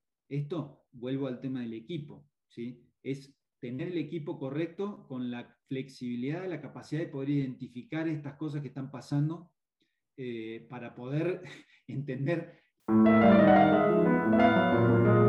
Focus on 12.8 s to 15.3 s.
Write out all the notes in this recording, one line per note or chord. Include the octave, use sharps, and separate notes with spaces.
A2
A#3 E5
G3 F5
D5
D#3 D#5
F#5
D#3 F5
G#3 E5
F3
B3
A2
E5
B3 F5
F#3
A#2
A#2
G#3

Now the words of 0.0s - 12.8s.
esto, vuelvo al tema del equipo, ¿sí? es tener el equipo correcto con la flexibilidad, la capacidad de poder identificar estas cosas que están pasando eh, para poder entender